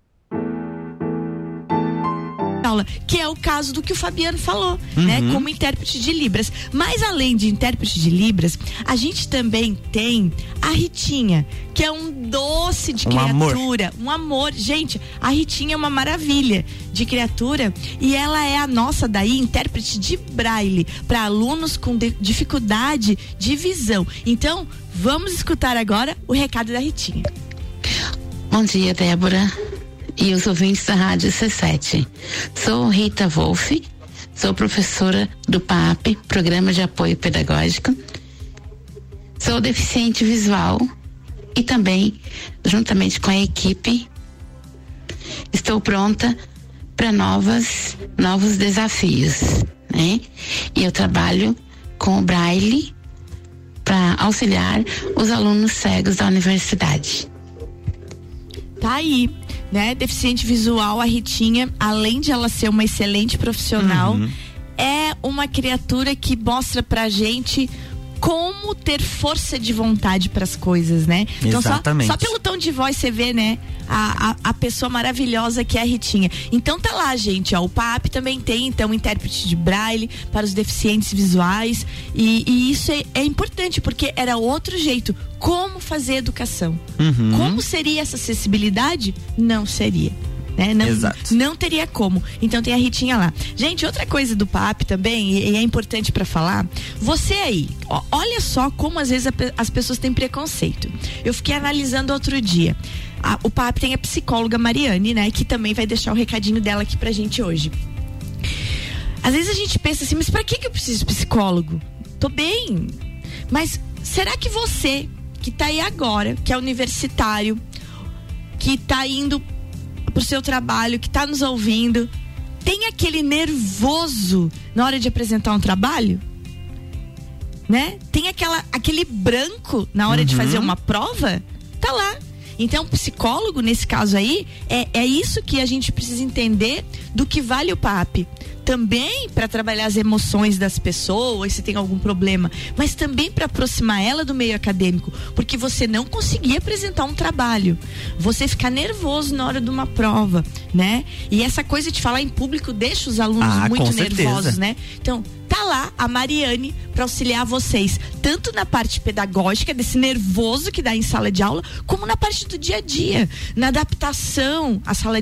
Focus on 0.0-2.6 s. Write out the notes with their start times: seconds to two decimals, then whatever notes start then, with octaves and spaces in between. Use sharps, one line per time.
0.31 E2 E3 A3
1.00 E2 E3 A3
1.70 E2 E3 A3 A5
2.04 C6
2.39 G2 E3 G3 A5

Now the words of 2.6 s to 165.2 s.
aula, que é o caso do que o Fabiano falou, né, Uhum. como intérprete de Libras. Mas além de intérprete de Libras, a gente também tem a Ritinha, que é um doce de Um amor. criatura, um amor. Gente, a Ritinha é uma maravilha de criatura e ela é a nossa daí intérprete de braille para alunos com de- dificuldade de visão. Então, vamos escutar agora o recado da Ritinha. Bom dia, Débora. e os ouvintes da Rádio C7. Sou Rita Wolff, sou professora do PAP, Programa de Apoio Pedagógico. Sou deficiente visual e também, juntamente com a equipe, estou pronta para novas novos desafios, né? E eu trabalho com o Braille para auxiliar os alunos cegos da universidade. Tá aí, né? Deficiente visual, a Ritinha, além de ela ser uma excelente profissional, uhum. é uma criatura que mostra pra gente como ter força de vontade para as coisas, né? Então Exatamente. Só, só, pelo tom de voz você vê, né? A, a, a, pessoa maravilhosa que é a Ritinha. Então tá lá, gente, ó. O PAP também tem, então, intérprete de braille para os deficientes visuais. E, e isso é, é, importante, porque era outro jeito. Como fazer educação? Uhum. Como seria essa acessibilidade? Não seria. Né? Não, Exato. não teria como. Então tem a Ritinha lá. Gente, outra coisa do PAP também, e, e é importante para falar, você aí, ó, olha só como às vezes a, as pessoas têm preconceito. Eu fiquei analisando outro dia. A, o PAP tem a psicóloga Mariane, né? Que também vai deixar o recadinho dela aqui pra gente hoje. Às vezes a gente pensa assim, mas para que, que eu preciso de psicólogo? Tô bem. Mas será que você, que tá aí agora, que é universitário, que tá indo pro seu trabalho, que está nos ouvindo, tem aquele nervoso na hora de apresentar um trabalho? Né? Tem aquela, aquele branco na hora uhum. de fazer uma prova? Tá lá. Então, psicólogo, nesse caso aí, é, é isso que a gente precisa entender do que vale o PAP também para trabalhar as emoções das pessoas, se tem algum problema, mas também para aproximar ela do meio acadêmico, porque você não conseguia apresentar um trabalho, você ficar nervoso na hora de uma prova, né? E essa coisa de falar em público deixa os alunos ah, muito nervosos, né? Então, tá lá a Mariane para auxiliar vocês, tanto na parte pedagógica, desse nervoso que dá em sala de aula, como na parte do dia a dia, na adaptação à sala